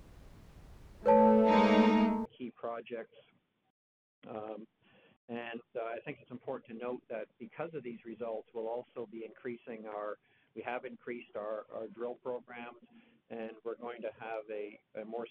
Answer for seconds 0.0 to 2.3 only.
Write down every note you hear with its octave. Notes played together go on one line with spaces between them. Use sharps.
A3 B4 C#5 A5
G#3 A#3 D#4